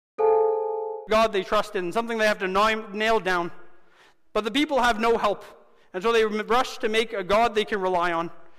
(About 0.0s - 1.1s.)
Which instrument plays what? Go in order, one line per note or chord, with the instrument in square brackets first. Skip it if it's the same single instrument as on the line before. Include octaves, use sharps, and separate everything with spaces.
[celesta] G#4 A4 C5 F5 G#5 A5